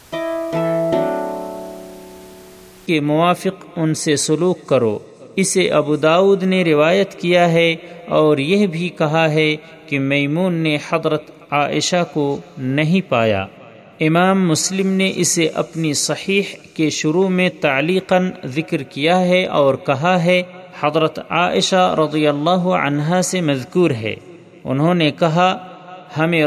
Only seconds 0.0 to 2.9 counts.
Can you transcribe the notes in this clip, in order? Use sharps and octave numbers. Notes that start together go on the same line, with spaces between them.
E4 D#5 D6
E3 A4 E5
F#3 A3 C4 D4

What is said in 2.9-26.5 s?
کے موافق ان سے سلوک کرو۔ اسے ابو داود نے روایت کیا ہے اور یہ بھی کہا ہے کہ میمون نے حضرت عائشہ کو نہیں پایا۔ امام مسلم نے اسے اپنی صحیح کے شروع میں تعلیقاً ذکر کیا ہے اور کہا ہے، حضرت عائشہ رضی اللہ عنہا سے مذکور ہے۔ انہوں نے کہا، ہمیں